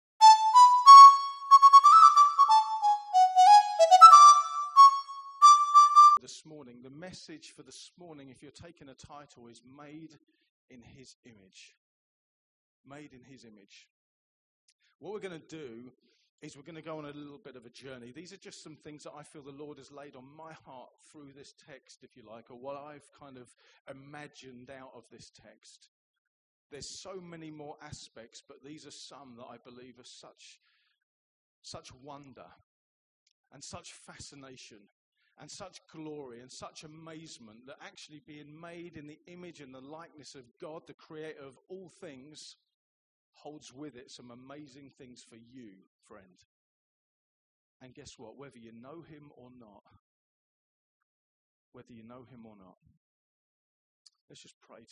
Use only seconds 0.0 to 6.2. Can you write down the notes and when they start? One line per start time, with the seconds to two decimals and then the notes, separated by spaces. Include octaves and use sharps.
0.22 A5
0.54 B5
0.86 C#6
1.51 C#6
1.62 C#6
1.73 C#6
1.84 D6
1.92 E6
2.03 D6
2.16 D6
2.38 C#6
2.49 A5
2.82 G#5
3.14 F#5
3.36 F#5
3.47 G#5
3.79 E5
3.91 F#5
4.01 E6
4.11 D6
4.77 C#6
5.42 D6
5.75 D6
5.95 D6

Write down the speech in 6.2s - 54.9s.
this morning. The message for this morning, if you're taking a title, is Made in His Image. Made in His Image. What we're going to do is we're going to go on a little bit of a journey. These are just some things that I feel the Lord has laid on my heart through this text, if you like, or what I've kind of imagined out of this text. There's so many more aspects, but these are some that I believe are such, such wonder and such fascination and such glory and such amazement that actually being made in the image and the likeness of God, the creator of all things, holds with it some amazing things for you, friend. And guess what? Whether you know him or not, whether you know him or not, let's just pray